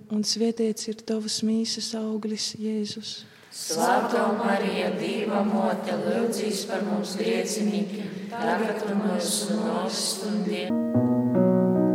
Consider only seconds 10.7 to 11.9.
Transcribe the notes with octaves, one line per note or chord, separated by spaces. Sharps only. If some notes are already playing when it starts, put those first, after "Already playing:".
Already playing: A#3 D#4
B2
F#3
D#4